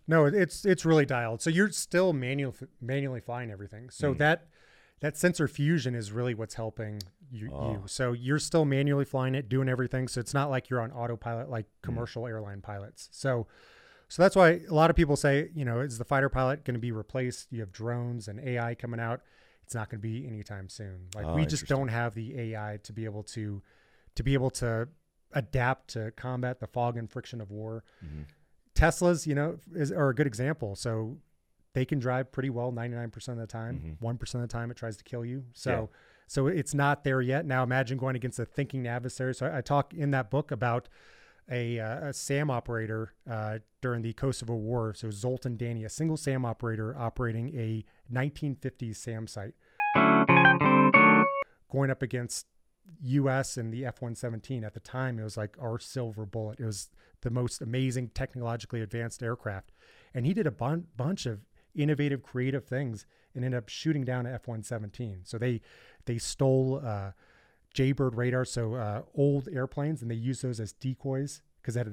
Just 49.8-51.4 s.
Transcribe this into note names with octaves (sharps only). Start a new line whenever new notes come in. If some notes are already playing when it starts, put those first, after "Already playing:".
Already playing: G#5
D3 F#3 A3 C#4 E4
C#3 F3
G#5
G5
D3 G3 C4
D#3 F#3 A3 D4 C#5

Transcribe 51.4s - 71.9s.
going up against U.S. and the F-117. At the time, it was like our silver bullet. It was the most amazing, technologically advanced aircraft, and he did a bun- bunch of innovative, creative things and ended up shooting down an F-117. So they they stole uh, Jaybird radar, so uh, old airplanes, and they used those as decoys because they had